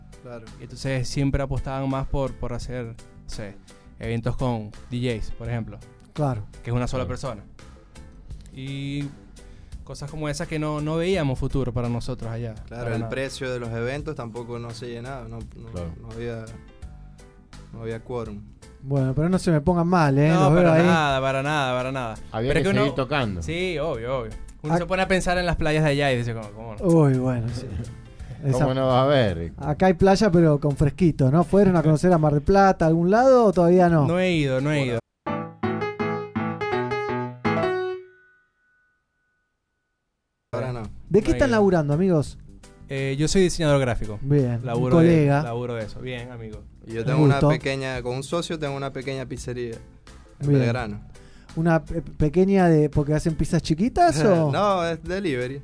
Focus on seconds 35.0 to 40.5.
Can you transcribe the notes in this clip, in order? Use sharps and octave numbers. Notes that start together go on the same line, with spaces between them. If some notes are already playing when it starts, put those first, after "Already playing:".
A2 E3 D4
A2 E3 F#4
G#4
A2 E3 G#4
A2 E3
G#4
B2 F#4
G#4
B2
A2 E3 G#4
E4
F#4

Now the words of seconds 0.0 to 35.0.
Claro. Y entonces siempre apostaban más por, por hacer, no sé, eventos con DJs, por ejemplo. Claro. Que es una sola Claro. persona. Y cosas como esas que no, no veíamos futuro para nosotros allá. Claro, el nada. precio de los eventos tampoco no se llenaba, no, no, Claro. no había no había quórum. Bueno, pero no se me pongan mal, ¿eh? No, Los veo para ahí. nada, para nada, para nada. Había Pero que es uno- seguir tocando. Sí, obvio, obvio. Uno Ah. se pone a pensar en las playas de allá y dice, ¿cómo, cómo no? Uy, bueno, sí. Esa- ¿Cómo no va a haber? Acá hay playa, pero con fresquito, ¿no? ¿Fueron a conocer a Mar del Plata, algún lado o todavía no? No he ido, no he ido.